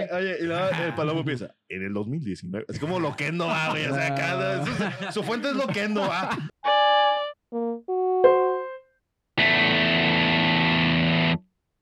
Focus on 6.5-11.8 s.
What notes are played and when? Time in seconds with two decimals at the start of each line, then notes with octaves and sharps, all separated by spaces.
6.65 D5 G#5
7.53 A#3
7.89 F#4
8.24 C5
9.39 E2 A3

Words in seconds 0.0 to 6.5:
Eh, Oye, y luego el Palomo piensa, en el 2019. Es como Loquendo, va, güey. O sea, acá, su, su fuente es Loquendo, va.